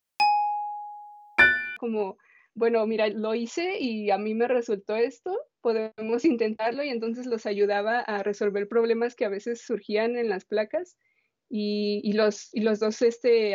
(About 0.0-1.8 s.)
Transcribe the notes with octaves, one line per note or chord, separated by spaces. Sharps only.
G#5
F#6 A6 D7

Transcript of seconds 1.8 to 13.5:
como, bueno, mira, lo hice y a mí me resultó esto, podemos intentarlo y entonces los ayudaba a resolver problemas que a veces surgían en las placas y, los, y los dos este,